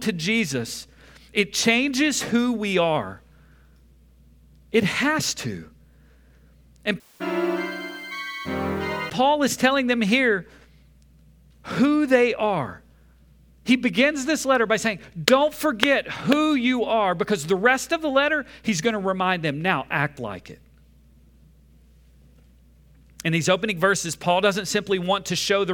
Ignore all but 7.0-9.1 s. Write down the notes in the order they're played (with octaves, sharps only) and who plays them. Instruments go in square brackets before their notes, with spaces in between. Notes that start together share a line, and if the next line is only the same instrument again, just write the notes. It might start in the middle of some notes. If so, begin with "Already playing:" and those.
[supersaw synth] F#3 D4 E4 F4 E5 F6
G6 C7
C#6 G6 B6 C#7
F2 D#3 G3 C4
B4 D#5 A#5 C6 F6 C7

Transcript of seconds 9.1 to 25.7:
Paul is telling them here who they are. He begins this letter by saying, Don't forget who you are, because the rest of the letter, he's going to remind them, now act like it. In these opening verses, Paul doesn't simply want to show the